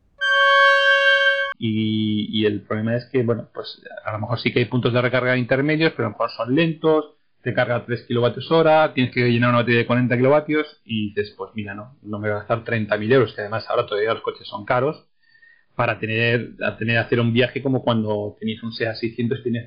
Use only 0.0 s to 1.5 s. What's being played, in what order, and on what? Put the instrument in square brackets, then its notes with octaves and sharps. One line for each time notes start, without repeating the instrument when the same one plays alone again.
[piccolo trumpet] C#5 [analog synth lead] G6